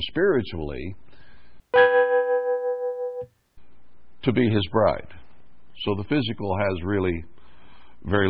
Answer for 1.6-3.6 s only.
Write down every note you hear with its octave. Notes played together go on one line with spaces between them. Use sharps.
B4 G5 G#6